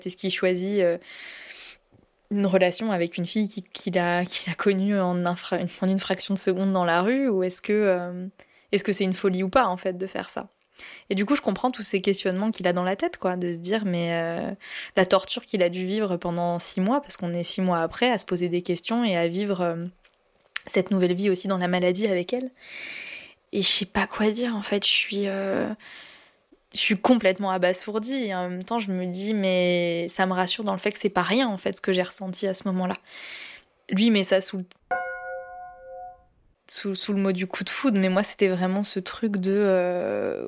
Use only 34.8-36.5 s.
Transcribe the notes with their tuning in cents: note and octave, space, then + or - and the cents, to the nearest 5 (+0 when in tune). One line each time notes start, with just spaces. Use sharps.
C5 +0 F#5 -35